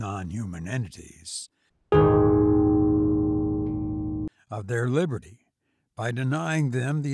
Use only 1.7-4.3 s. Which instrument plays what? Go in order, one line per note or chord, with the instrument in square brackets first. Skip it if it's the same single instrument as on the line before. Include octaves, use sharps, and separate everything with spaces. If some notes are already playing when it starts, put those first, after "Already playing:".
[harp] D#1 G#1 [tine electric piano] G#4